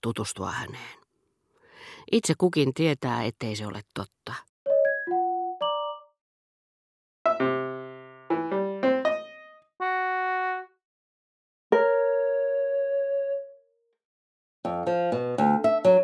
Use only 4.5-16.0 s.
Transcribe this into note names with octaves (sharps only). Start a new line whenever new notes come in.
C#5 D#5
G#6
F4 F#5
D5 A#5 D6 F#7
E5
C3
E3
G3
C4
D#5
F#4
A#4 C#5
F2
F3
B2
D2
E5
F#3